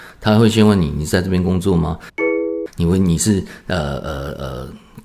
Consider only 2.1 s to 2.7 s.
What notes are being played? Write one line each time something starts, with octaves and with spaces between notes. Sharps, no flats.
E4 G#4 B4 C#7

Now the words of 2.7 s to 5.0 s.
你问你是呃呃呃